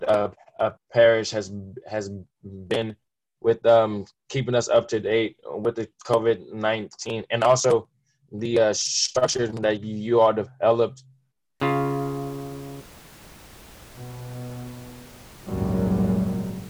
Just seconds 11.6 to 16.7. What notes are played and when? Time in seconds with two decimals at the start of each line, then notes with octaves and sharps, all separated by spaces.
11.61 C#3 F4
13.94 B2
15.44 G#1 C#2 F#2 A#2 F#3 G3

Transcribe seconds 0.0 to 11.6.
uh, uh, Parish has has been with um, keeping us up to date with the COVID 19 and also the uh, structure that you all developed